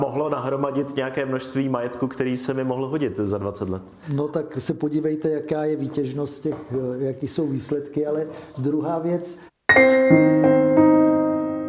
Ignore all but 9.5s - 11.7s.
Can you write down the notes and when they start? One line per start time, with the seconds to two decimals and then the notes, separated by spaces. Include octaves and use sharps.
9.69 A#6
9.76 C4 C7
10.10 D#3
10.44 C4
10.77 D#4